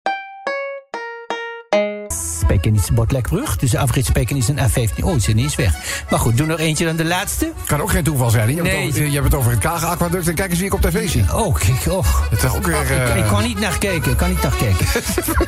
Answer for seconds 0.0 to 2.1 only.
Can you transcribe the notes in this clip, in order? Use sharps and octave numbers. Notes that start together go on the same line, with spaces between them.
G5
C#5
A#4
A#4
G#3